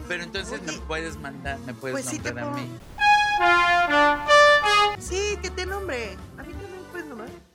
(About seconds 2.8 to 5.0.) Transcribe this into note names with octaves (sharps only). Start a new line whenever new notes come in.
G#5
F4
D4
D5
G#4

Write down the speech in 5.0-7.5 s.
Sí, que te nombre. A mí también puedes nombrar.